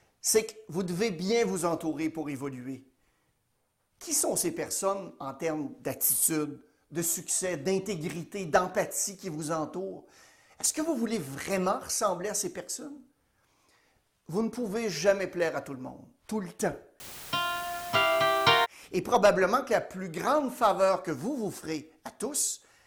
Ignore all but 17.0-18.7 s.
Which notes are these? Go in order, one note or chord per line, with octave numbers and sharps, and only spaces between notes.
F4
E4 G4 F5
G4
F4 F#4 A#4 F5 G5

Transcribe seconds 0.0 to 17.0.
c'est que vous devez bien vous entourer pour évoluer. Qui sont ces personnes en termes d'attitude, de succès, d'intégrité, d'empathie qui vous entourent? Est-ce que vous voulez vraiment ressembler à ces personnes? Vous ne pouvez jamais plaire à tout le monde, tout le temps.